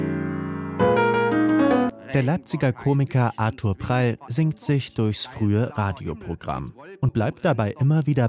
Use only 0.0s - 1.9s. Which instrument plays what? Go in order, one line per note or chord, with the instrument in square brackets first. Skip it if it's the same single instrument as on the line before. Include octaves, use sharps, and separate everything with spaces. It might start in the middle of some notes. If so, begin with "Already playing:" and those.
Already playing: [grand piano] F#2 D#3 G#3
A#2 G#3 B4
A#4
A#4
D#4
D#4
C#4
B3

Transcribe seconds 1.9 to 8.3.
Der Leipziger Komiker Arthur Prall singt sich durchs frühe Radioprogramm und bleibt dabei immer wieder